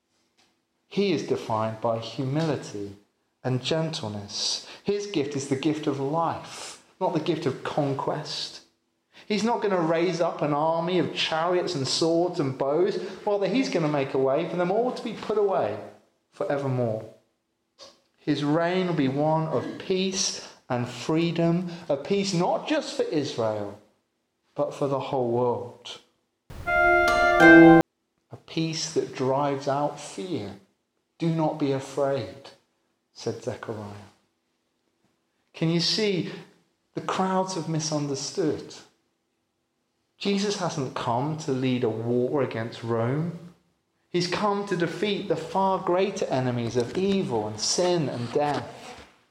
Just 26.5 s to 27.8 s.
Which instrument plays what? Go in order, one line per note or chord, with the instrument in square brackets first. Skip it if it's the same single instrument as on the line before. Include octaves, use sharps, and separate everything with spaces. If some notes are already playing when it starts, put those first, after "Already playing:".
[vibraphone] F4 D#5 [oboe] F5
[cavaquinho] D5
[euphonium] E3 [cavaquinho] C5 G5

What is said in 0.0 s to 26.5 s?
He is defined by humility and gentleness. His gift is the gift of life, not the gift of conquest. He's not going to raise up an army of chariots and swords and bows. Rather, he's going to make a way for them all to be put away forevermore. His reign will be one of peace and freedom, a peace not just for Israel, but for the whole world.